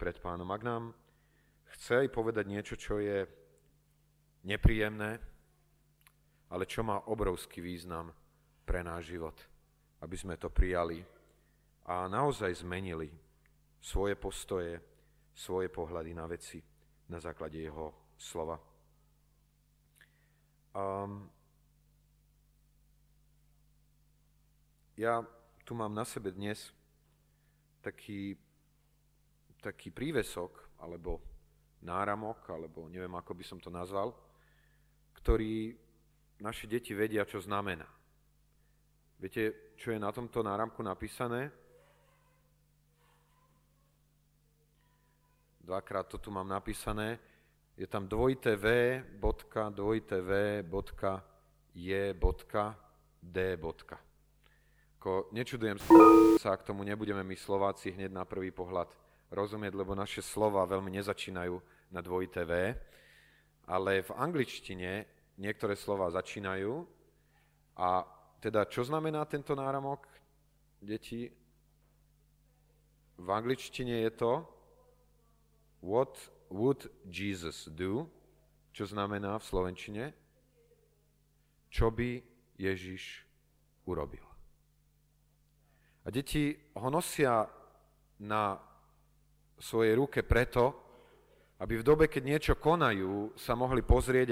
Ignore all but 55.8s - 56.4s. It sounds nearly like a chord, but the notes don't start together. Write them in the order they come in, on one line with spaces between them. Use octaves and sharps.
E4 A#4 A4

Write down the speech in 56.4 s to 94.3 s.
sa, ak tomu nebudeme my Slováci hneď na prvý pohľad rozumieť, lebo naše slova veľmi nezačínajú na dvojité V, ale v angličtine niektoré slova začínajú a teda, čo znamená tento náramok, deti? V angličtine je to What would Jesus do? Čo znamená v slovenčine? Čo by Ježiš urobil? A deti ho nosia na svojej ruke preto, aby v dobe, keď niečo konajú, sa mohli pozrieť